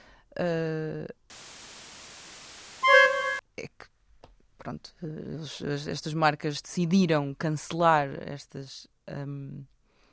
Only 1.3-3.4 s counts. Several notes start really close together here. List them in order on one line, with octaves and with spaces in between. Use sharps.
C6 C#5 C5